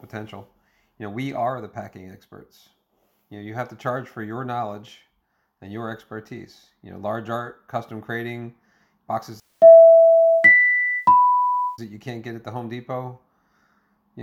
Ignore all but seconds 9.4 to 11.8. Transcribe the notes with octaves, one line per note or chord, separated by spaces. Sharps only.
E5
B6
B5